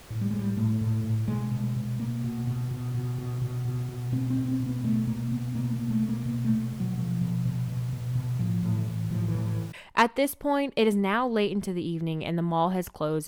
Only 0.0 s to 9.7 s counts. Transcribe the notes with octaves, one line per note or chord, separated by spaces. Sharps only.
A2
G3
A2 G#3
G3
A2 A3
A2
A2
B2 G#3
B2
G#3
B2
B2 A#3
B2
B2
B2
B2
B2
B2
B2
B2
B2 C4
C4
B2
C4
B2
B3
B2 A3
B2 A#3
B2 B3
B2 A#3
A#3
B2
A3
B2
A#3
B2
A3
B2
B2
F#3
B2 F3
B2
B2
B2
B2
B2
A2 F3
A2
E3
A2
A2 F3
E3
A2
E3